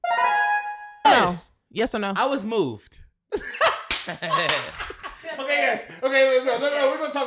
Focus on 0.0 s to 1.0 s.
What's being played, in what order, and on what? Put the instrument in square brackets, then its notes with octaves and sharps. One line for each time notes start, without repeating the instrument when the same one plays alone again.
[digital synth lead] F5
A#5
B4
G#5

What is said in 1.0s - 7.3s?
Yes. Yes or no? I was moved. Okay, yes. Okay, so, no, no, we're gonna talk.